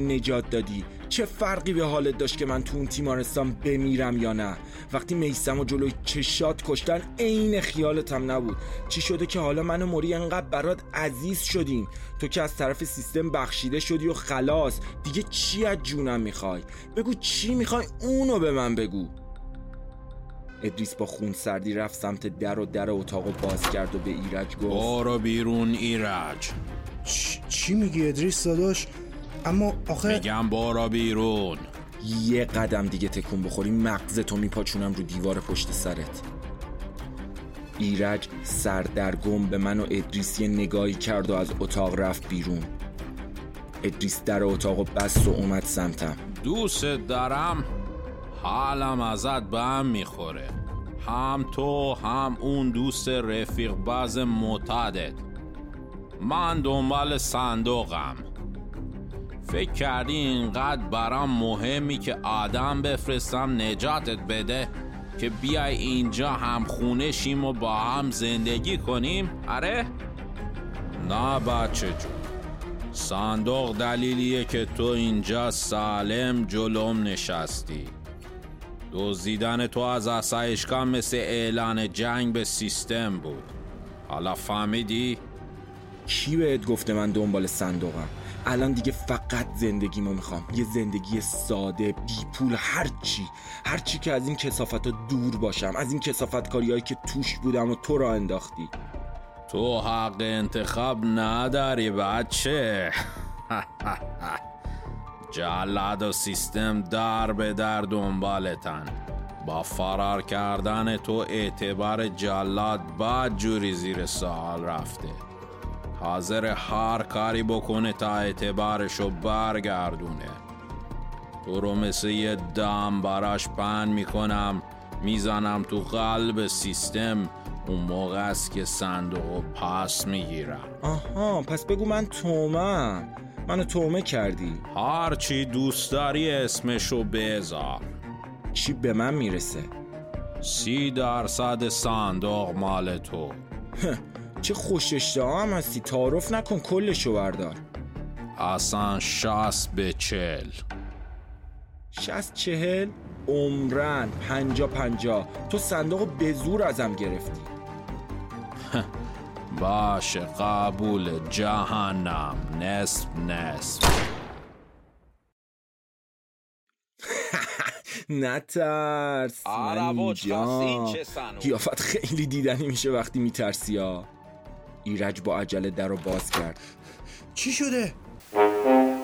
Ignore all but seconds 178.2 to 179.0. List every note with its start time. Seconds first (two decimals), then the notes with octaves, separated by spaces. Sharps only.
178.34 G#2
178.64 C3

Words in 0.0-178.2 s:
نجات دادی؟ چه فرقی به حالت داشت که من تو اون تیمارستان بمیرم یا نه؟ وقتی میسم و جلوی چشات کشتن عین خیالتم نبود چی شده که حالا من و موری انقدر برات عزیز شدیم تو که از طرف سیستم بخشیده شدی و خلاص دیگه چی از جونم می‌خوای؟ بگو چی می‌خوای اونو به من بگو ادریس با خون سردی رفت سمت در و در اتاق باز کرد و به ایرج گفت. برو بیرون ایرج. چ- چی میگی ادریس داداش؟ اما آخه میگم برو بیرون. یه قدم دیگه تکون بخوری مغزتو میپاچونم رو دیوار پشت سرت. ایرج سردرگم به من و ادریس یه نگاهی کرد و از اتاق رفت بیرون. ادریس در اتاق و بست و اومد سمتم. دوست دارم. حالم ازت به هم می‌خوره. هم تو هم اون دوست رفیق باز معتادت. من دنبال صندوقم. فکر کردی اینقدر برام مهمی که آدم بفرستم نجاتت بده که بیای اینجا هم خونه شیم و با هم زندگی کنیم؟ آره؟ نه بچه جون. صندوق دلیلیه که تو اینجا سالم جلوم نشستی. دزدیدن تو از اسایشگاه مثل اعلان جنگ به سیستم بود. حالا فهمیدی؟ کی بهت گفته من دنبال صندوقم؟ الان دیگه فقط زندگیمو می‌خوام. یه زندگی ساده بی پول هرچی هرچی که از این کسافت دور باشم از این کسافت کاریایی که توش بودم و تو را انداختی. تو حق انتخاب نداری بچه. جلد و سیستم در به در دنبالتن. با فرار کردن تو اعتبار جلاد بعد جوری زیر سوال رفته. حاضر هر کاری بکنه تا اعتبارشو برگردونه. تو رو مثل یه دم براش بند می‌کنم می‌زنم تو قلب سیستم اون موقع است که صندوق پس می‌گیرم. آها پس بگو من تومم. منو تومه کردی؟ هر چی دوست داری اسمشو بذار. چی به من می‌رسه؟ سی درصد صندوق مال تو. چه خوش هم هستی. تعارف نکن کلشو بردار. اصلا شست به چل شست چهل؟ عمرن. پنجا پنجا. تو صندوق به زور ازم گرفتی. باشه قبول جهنم نصف نصف نترس آره قیافت خیلی دیدنی میشه وقتی میترسی ها ایرج با عجله در رو باز کرد چی شده؟